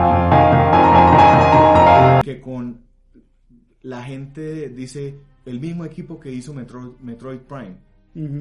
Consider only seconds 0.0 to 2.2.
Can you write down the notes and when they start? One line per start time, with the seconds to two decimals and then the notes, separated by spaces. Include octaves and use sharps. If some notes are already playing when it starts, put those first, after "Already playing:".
Already playing: F2 F5 G#5
0.11 F2
0.31 D#3 F5 G#5
0.52 D#3
0.73 F2 G#5
0.84 A#5
0.92 F2 G#5
1.07 A#5
1.13 D#3
1.18 G#5
1.29 D#3 A#5
1.41 G#5
1.52 D#3 A#5
1.65 G#5
1.74 F2 A#5
1.86 F5 G#5
1.94 C3